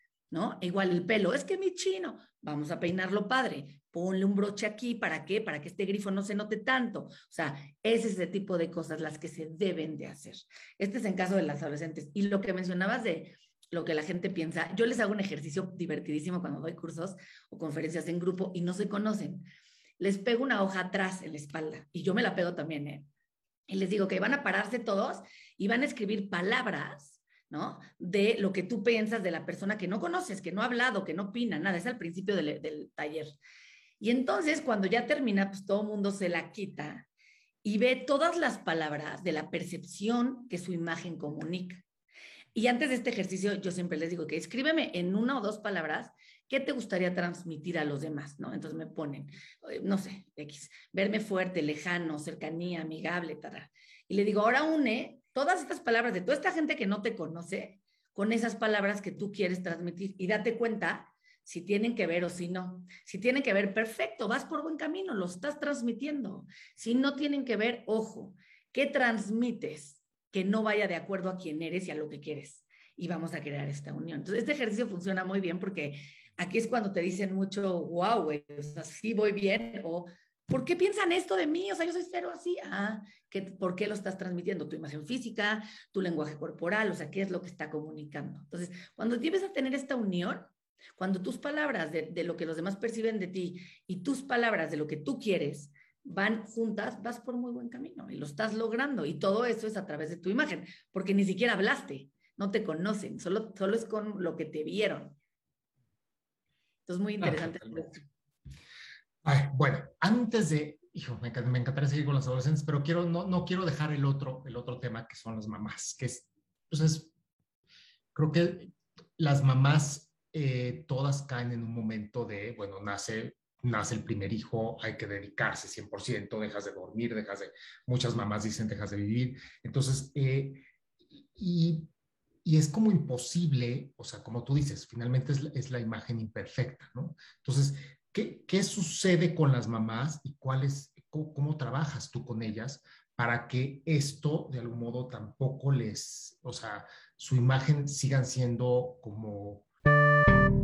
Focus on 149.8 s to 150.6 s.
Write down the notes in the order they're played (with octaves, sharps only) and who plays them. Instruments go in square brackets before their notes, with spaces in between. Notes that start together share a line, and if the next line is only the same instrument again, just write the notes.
[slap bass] D3 [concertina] D5
[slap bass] D#1 C3 G3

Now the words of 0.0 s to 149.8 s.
¿No? Igual el pelo, es que mi chino, vamos a peinarlo padre, ponle un broche aquí, ¿para qué? Para que este grifo no se note tanto. O sea, ese es el tipo de cosas las que se deben de hacer. Este es en caso de las adolescentes. Y lo que mencionabas de lo que la gente piensa, yo les hago un ejercicio divertidísimo cuando doy cursos o conferencias en grupo y no se conocen. Les pego una hoja atrás en la espalda y yo me la pego también, ¿eh? Y les digo que van a pararse todos y van a escribir palabras De lo que tú piensas de la persona que no conoces, que no ha hablado, que no opina, nada, es al principio del, taller. Y entonces cuando ya termina, pues todo el mundo se la quita y ve todas las palabras de la percepción que su imagen comunica. Y antes de este ejercicio, yo siempre les digo que escríbeme en una o dos palabras qué te gustaría transmitir a los demás, ¿no? Entonces me ponen, eh, no sé, X, verme fuerte, lejano, cercanía, amigable, tal. Y le digo, ahora une todas estas palabras de toda esta gente que no te conoce con esas palabras que tú quieres transmitir y date cuenta si tienen que ver o si no. Si tienen que ver, perfecto, vas por buen camino, lo estás transmitiendo. Si no tienen que ver, ojo, ¿qué transmites que no vaya de acuerdo a quién eres y a lo que quieres? Y vamos a crear esta unión. Entonces, este ejercicio funciona muy bien porque aquí es cuando te dicen mucho, wow, güey, sí voy bien o ¿Por qué piensan esto de mí? O sea, yo soy cero así. Ah, ¿qué, ¿por qué lo estás transmitiendo? Tu imagen física, tu lenguaje corporal, o sea, ¿qué es lo que está comunicando? Entonces, cuando tienes a tener esta unión, cuando tus palabras de, de, lo que los demás perciben de ti y tus palabras de lo que tú quieres van juntas, vas por muy buen camino y lo estás logrando. Y todo eso es a través de tu imagen, porque ni siquiera hablaste, no te conocen, solo, solo es con lo que te vieron. Entonces, muy ah, interesante. bueno, antes de, hijo, me, encantaría seguir con los adolescentes, pero quiero, no, no quiero dejar el otro, el otro tema que son las mamás, que es, pues creo que las mamás eh, todas caen en un momento de, bueno, nace, nace el primer hijo, hay que dedicarse 100%, dejas de dormir, dejas de, muchas mamás dicen dejas de vivir, entonces, eh, y, y, es como imposible, o sea, como tú dices, finalmente es, es la imagen imperfecta, ¿no? Entonces, ¿Qué, sucede con las mamás y cuál cómo, trabajas tú con ellas para que esto de algún modo tampoco les, o sea, su imagen sigan siendo como